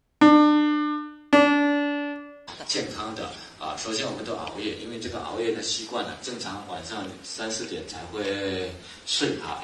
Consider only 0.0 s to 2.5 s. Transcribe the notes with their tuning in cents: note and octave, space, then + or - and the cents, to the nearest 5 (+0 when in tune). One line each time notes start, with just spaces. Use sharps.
D4 +30
D4 -25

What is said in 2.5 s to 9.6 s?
健康的啊。首先，我们都熬夜，因为这个熬夜的习惯呢，正常晚上三四点才会睡哈。